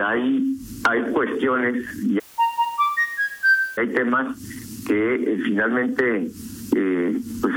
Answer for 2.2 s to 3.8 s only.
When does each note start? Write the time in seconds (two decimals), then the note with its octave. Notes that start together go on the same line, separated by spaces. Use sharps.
2.38 A#5
2.58 A#5
2.78 D6
2.97 A#6
3.18 G#6
3.43 G6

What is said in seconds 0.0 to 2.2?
hay hay cuestiones y